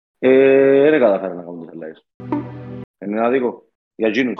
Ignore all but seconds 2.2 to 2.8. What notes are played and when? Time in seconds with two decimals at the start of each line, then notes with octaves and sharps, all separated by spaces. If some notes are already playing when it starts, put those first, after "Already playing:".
Already playing: E2 B2 G3 B3
2.32 D4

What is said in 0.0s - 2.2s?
ε, δεν καταφέραν να κάνουν τις αλλαγές.